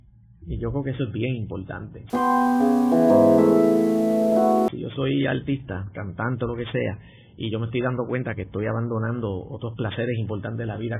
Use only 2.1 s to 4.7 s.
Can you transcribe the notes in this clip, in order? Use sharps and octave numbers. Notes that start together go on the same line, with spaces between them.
B3 G4 C6
C#3
E3
G#2
A3 E5
E4 F#4